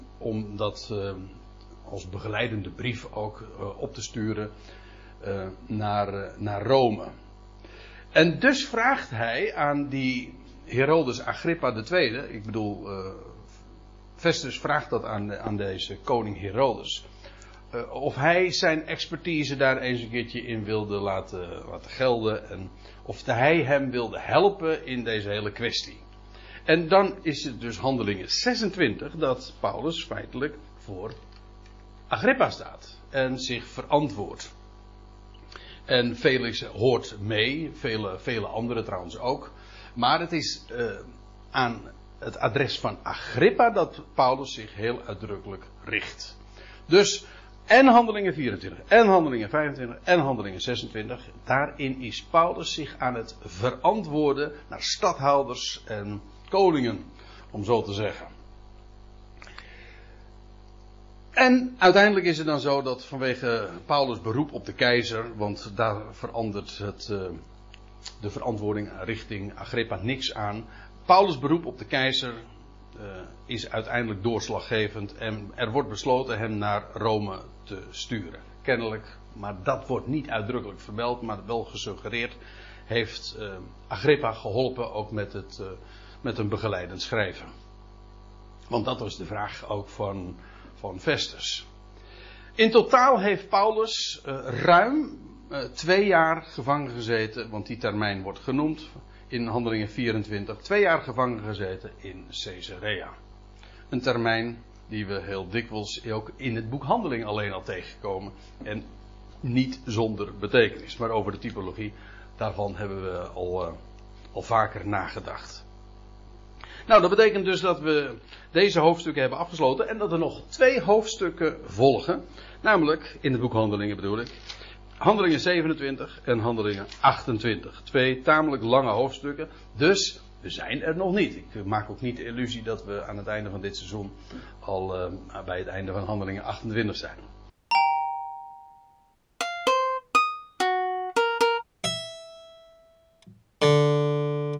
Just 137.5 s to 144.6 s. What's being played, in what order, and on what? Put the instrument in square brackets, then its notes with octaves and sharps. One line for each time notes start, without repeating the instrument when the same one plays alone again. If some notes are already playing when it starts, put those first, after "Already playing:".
[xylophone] G5 A#5
[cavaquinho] F5
C5
D#6
F#4
A#4
A#4
[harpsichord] E5
D3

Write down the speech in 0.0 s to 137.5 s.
om dat uh, als begeleidende brief ook uh, op te sturen naar, naar Rome. En dus vraagt hij aan die Herodes Agrippa II, ik bedoel, Festus vraagt dat aan, aan deze koning Herodes, of hij zijn expertise daar eens een keertje in wilde laten, laten gelden. En of hij hem wilde helpen in deze hele kwestie. En dan is het dus handelingen 26 dat Paulus feitelijk voor Agrippa staat. En zich verantwoordt. En Felix hoort mee, vele, vele anderen trouwens ook. Maar het is uh, aan het adres van Agrippa dat Paulus zich heel uitdrukkelijk richt. Dus en handelingen 24, en handelingen 25, en handelingen 26. Daarin is Paulus zich aan het verantwoorden naar stadhouders en koningen, om zo te zeggen. En uiteindelijk is het dan zo dat vanwege Paulus' beroep op de keizer, want daar verandert het, uh, de verantwoording richting Agrippa niks aan. Paulus' beroep op de keizer uh, is uiteindelijk doorslaggevend en er wordt besloten hem naar Rome te sturen. Kennelijk, maar dat wordt niet uitdrukkelijk vermeld, maar wel gesuggereerd, heeft uh, Agrippa geholpen ook met, het, met een begeleidend schrijven. Want dat was de vraag ook van, van Festus. In totaal heeft Paulus ruim twee jaar gevangen gezeten, want die termijn wordt genoemd in Handelingen 24 twee jaar gevangen gezeten in Caesarea. Een termijn die we heel dikwijls ook in het boek Handelingen alleen al tegenkomen. En niet zonder betekenis. Maar over de typologie, daarvan hebben we al, uh, al vaker nagedacht. Nou, dat betekent dus dat we deze hoofdstukken hebben afgesloten en dat er nog twee hoofdstukken volgen. Namelijk, in het boek Handelingen bedoel ik, Handelingen 27 en Handelingen 28. Twee tamelijk lange hoofdstukken. Dus we zijn er nog niet. Ik maak ook niet de illusie dat we aan het einde van dit seizoen al uh, bij het einde van Handelingen 28 zijn.